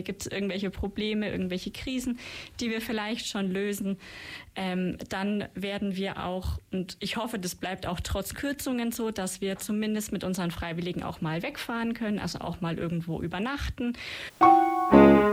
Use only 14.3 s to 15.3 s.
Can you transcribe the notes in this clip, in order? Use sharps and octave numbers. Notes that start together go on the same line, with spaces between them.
E4 F4 F#5 G5 C#6
C#2 G#3 B3 C#5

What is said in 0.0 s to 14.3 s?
Gibt es irgendwelche Probleme, irgendwelche Krisen, die wir vielleicht schon lösen? Ähm, dann werden wir auch, und ich hoffe, das bleibt auch trotz Kürzungen so, dass wir zumindest mit unseren Freiwilligen auch mal wegfahren können, also auch mal irgendwo übernachten.